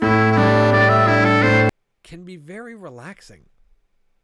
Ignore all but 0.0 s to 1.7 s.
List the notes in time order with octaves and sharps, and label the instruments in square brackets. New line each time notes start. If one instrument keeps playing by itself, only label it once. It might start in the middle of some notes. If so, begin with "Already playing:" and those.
[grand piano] A2 [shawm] E4
[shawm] E4
[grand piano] G3 [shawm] D4
[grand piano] A2 [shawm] D5
[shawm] E5
[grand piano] D4 [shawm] E4
[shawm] A4
[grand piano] A2 [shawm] C5